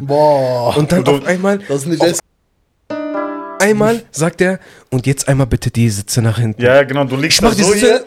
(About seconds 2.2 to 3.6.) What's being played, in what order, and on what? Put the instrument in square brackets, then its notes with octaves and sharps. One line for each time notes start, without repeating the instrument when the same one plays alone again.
[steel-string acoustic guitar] D4 [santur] D#4
[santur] G3 E4